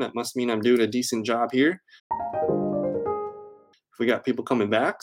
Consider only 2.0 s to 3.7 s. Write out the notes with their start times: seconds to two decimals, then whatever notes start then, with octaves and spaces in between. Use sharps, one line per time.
2.11 A#5
2.19 F5 G#5
2.33 D#5 G5
2.42 A#4
2.48 D3 G3 D4 F4 G#4 C5
2.61 D#5
2.73 D5
2.83 C5
2.94 A#4
3.06 G#4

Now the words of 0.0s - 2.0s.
That must mean I'm doing a decent job here